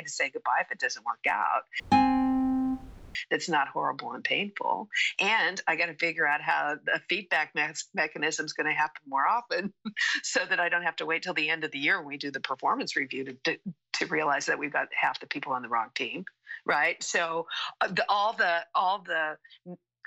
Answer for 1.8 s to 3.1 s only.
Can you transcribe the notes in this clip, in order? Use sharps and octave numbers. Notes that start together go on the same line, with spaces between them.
C4 G#5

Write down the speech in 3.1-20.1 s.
that's not horrible and painful. And I got to figure out how the feedback me- mechanism is going to happen more often so that I don't have to wait till the end of the year when we do the performance review to, to, to realize that we've got half the people on the wrong team. Right. So uh, all the, all the,